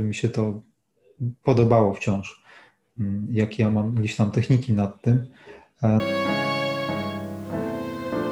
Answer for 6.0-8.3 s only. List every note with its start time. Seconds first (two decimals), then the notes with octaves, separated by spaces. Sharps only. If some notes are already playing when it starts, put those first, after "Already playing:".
Already playing: G#2 E3 G3 C4 C#5
6.25 C#3 E3 G#3
6.88 G2 E3 G#3
7.50 E2 C3 E3 A3 C5
8.12 A#2 F3 A3 D4